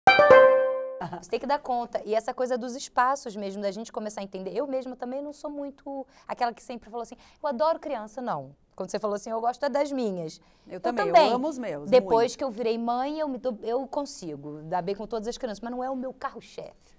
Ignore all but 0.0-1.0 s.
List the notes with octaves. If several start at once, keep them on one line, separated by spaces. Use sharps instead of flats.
G5
D5
C5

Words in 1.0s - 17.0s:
Você tem que dar conta. E essa coisa dos espaços mesmo, da gente começar a entender. Eu mesma também não sou muito aquela que sempre falou assim, eu adoro criança, não. Quando você falou assim, eu gosto é das minhas. Eu, eu também, também, eu amo os meus. Depois muito. que eu virei mãe, eu, me eu consigo dar bem com todas as crianças, mas não é o meu carro-chefe.